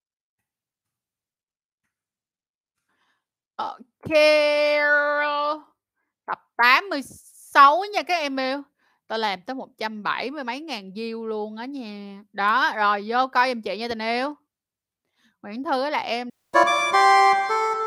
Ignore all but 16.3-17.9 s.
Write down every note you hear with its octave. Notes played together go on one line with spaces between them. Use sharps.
E4 F4 C#5 D5
D6
G4 C6
A4